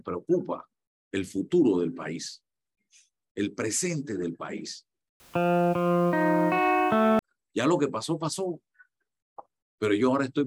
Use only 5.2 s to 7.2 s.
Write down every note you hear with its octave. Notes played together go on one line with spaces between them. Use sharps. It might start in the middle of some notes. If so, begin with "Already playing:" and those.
F3
F3
D#4
F#4
A3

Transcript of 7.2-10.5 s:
Ya lo que pasó, pasó. Pero yo ahora estoy